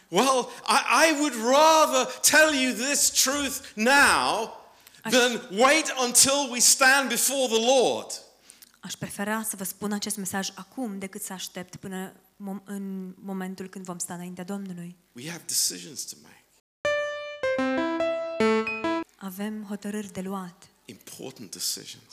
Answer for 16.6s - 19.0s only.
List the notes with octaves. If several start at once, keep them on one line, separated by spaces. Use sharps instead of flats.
D5
C5
C4
E4
E5
A3
D#7
E4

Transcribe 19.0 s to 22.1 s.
Avem hotărâri de luat, important decisions.